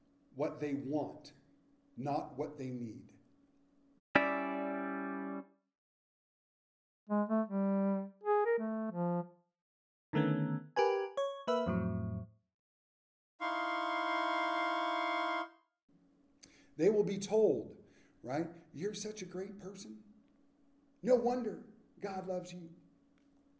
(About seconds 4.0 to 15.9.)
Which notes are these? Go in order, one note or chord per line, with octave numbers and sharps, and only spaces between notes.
G3 C#4 E4 D5 E5
G#3
A3
G3
G#4
A#4
A3
F3
D3 D#3 A3 B3 C#4
G4 A#4 B4 G#5
C#5
A#3 B4 E5
F2 A2 F#3
D#4 E4 F5 C6 C#6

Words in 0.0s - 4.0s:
what they want, not what they need.